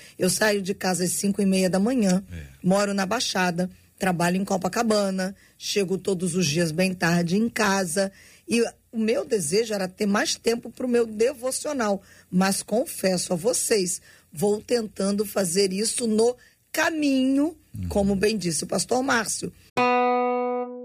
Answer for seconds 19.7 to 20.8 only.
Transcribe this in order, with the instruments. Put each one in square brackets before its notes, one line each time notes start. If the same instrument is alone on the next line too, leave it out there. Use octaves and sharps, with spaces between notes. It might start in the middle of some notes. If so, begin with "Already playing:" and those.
[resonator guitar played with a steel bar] B3